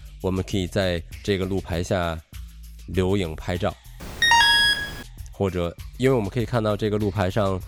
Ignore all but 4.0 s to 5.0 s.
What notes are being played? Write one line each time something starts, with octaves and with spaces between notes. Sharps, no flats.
A#6
A#5
G#6